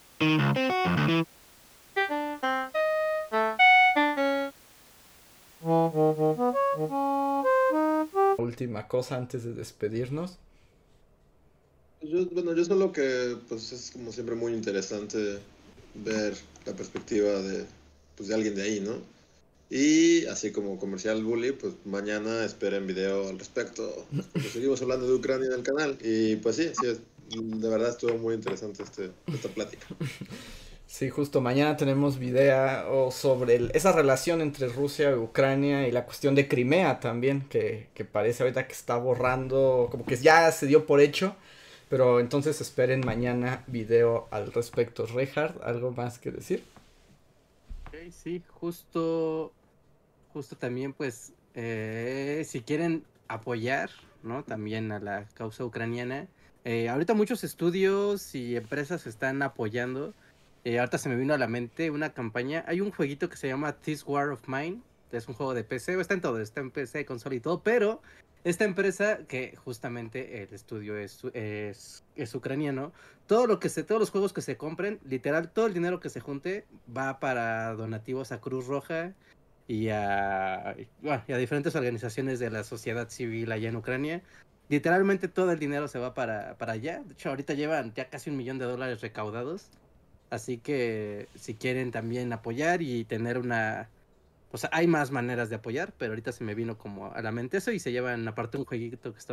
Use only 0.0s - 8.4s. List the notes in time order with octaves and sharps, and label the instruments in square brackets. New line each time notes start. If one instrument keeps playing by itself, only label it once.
[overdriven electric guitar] D#3
C#2
C4
F#4
F2
D2
E3
[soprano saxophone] G4
D4
C4
D#5
A3
F#5
D4
C#4
[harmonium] E3
D#3
D#3
B3
C#5
D#3
C#4
C5
D#4
G4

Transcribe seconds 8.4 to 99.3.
última cosa antes de despedirnos. Yo, bueno, yo solo que pues es como siempre muy interesante ver la perspectiva de, pues, de alguien de ahí, ¿no? Y así como comercial bully, pues mañana esperen video al respecto. Porque seguimos hablando de Ucrania en el canal. Y pues sí, sí de verdad estuvo muy interesante este, esta plática. Sí, justo mañana tenemos video sobre esa relación entre Rusia y Ucrania y la cuestión de Crimea también, que, que parece ahorita que está borrando, como que ya se dio por hecho. Pero entonces esperen mañana video al respecto. Reinhard, ¿algo más que decir? Sí, justo, justo también, pues, eh, si quieren apoyar, ¿no? También a la causa ucraniana. Eh, ahorita muchos estudios y empresas están apoyando. Eh, ahorita se me vino a la mente una campaña. Hay un jueguito que se llama This War of Mine. Es un juego de PC, está en todo, está en PC, consola y todo, pero esta empresa, que justamente el estudio es, ucraniano, todo lo que se, todos los juegos que se compren, literal, todo el dinero que se junte va para donativos a Cruz Roja y a, y a diferentes organizaciones de la sociedad civil allá en Ucrania. Literalmente todo el dinero se va para allá. De hecho, ahorita llevan ya casi un millón de dólares recaudados. Así que si quieren también apoyar y tener una, o sea, hay más maneras de apoyar, pero ahorita se me vino como a la mente eso y se llevan aparte un jueguito que está